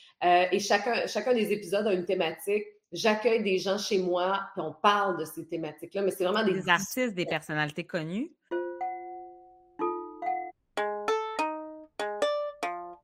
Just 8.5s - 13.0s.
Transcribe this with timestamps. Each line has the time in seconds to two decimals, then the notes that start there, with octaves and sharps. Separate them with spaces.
8.51 F4 C5
8.81 F#5
9.79 D#4 F4 A4
10.22 F5 F#5
10.77 G#3
11.08 A4
11.39 D#4
11.99 G#3
12.22 D5
12.63 F3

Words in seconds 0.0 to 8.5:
euh, et chacun, chacun des épisodes a une thématique j'accueille des gens chez moi, puis on parle de ces thématiques-là, mais c'est vraiment des, des artistes, des personnalités connues.